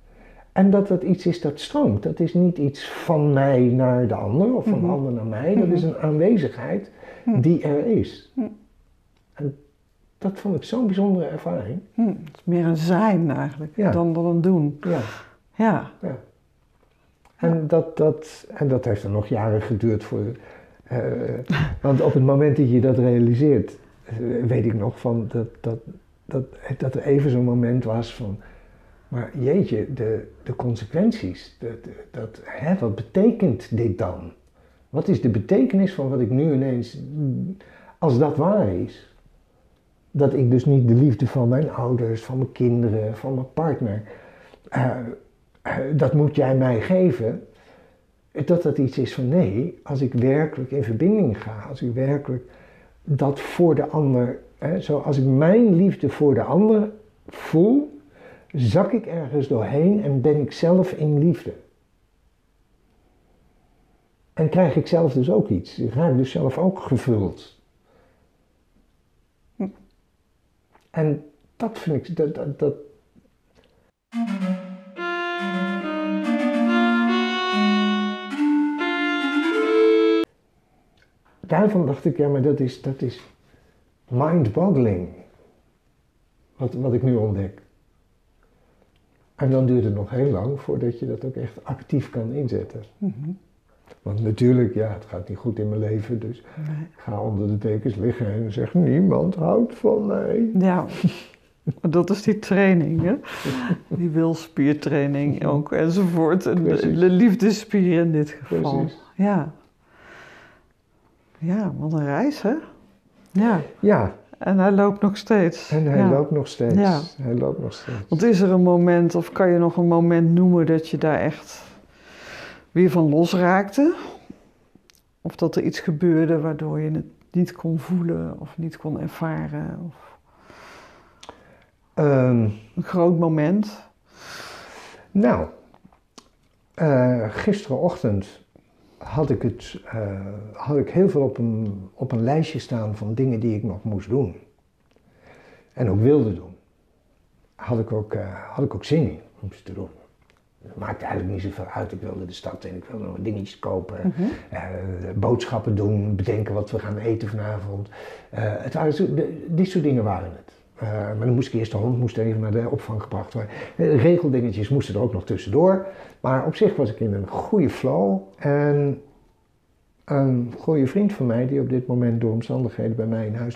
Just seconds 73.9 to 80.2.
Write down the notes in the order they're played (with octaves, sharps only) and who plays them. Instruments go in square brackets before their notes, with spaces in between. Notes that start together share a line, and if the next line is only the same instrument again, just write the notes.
[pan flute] A#3
G3
F#3
[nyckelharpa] F4
[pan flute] G3
F#3
G3
[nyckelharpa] D#4
[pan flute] A#3 [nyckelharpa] D4
[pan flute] B3
A#3
[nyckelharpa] F4
F#4
[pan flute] G#3
C#4
D4
[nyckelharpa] F4
[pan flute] C#4
D4
E4
A4
[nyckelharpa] E4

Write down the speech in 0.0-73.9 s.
En dat dat iets is dat stroomt. Dat is niet iets van mij naar de ander of van de mhm. ander naar mij. Dat is mhm. een aanwezigheid mhm. die er is. Dat vond ik zo'n bijzondere ervaring. Hm, het is meer een zijn eigenlijk dan, dan een doen. Ja. Ja. ja. En, Dat, dat, en dat heeft er nog jaren geduurd voor. Uh, want op het moment dat je dat realiseert, eh, weet ik nog van dat, dat, dat, dat er even zo'n moment was van. Maar jeetje, de, de consequenties. Dat, dat, hè, wat betekent dit dan? Wat is de betekenis van wat ik nu ineens. Als dat waar is, dat ik dus niet de liefde van mijn ouders, van mijn kinderen, van mijn partner, uh, uh, dat moet jij mij geven. Dat dat iets is van nee, als ik werkelijk in verbinding ga, als ik werkelijk dat voor de ander, hè, zo als ik mijn liefde voor de ander voel, zak ik ergens doorheen en ben ik zelf in liefde. En krijg ik zelf dus ook iets. Raak ik dus zelf ook gevuld. Hm. En dat vind ik, dat, dat, dat,